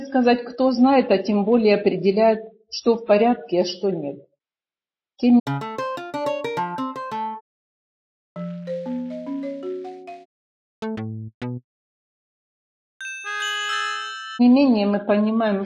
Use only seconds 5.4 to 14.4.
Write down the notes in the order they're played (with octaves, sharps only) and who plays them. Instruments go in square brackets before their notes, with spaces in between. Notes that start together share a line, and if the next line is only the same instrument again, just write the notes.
[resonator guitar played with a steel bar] C#3
A3
C5
F4
D4
C#5
A#4
F3
C4
C5
A3
[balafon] F3
C5
B3
D#5
C#4
C#5
F#4
F#5
F5
[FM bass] A3
A2
B2
[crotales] G6 E7
[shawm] G#4
[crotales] G6 F#7
E6 G6 A6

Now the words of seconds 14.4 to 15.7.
не менее, мы понимаем,